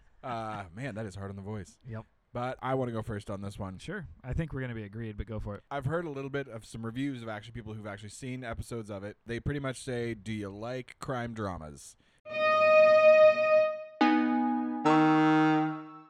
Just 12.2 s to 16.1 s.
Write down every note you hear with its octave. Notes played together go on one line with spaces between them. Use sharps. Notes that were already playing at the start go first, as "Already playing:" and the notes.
D#5
B3 D#4 G#5
D#3 C#6 E6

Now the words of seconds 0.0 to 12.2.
Uh, man, that is hard on the voice. Yep. But I want to go first on this one. Sure. I think we're gonna be agreed, but go for it. I've heard a little bit of some reviews of actually people who've actually seen episodes of it. They pretty much say, "Do you like crime dramas?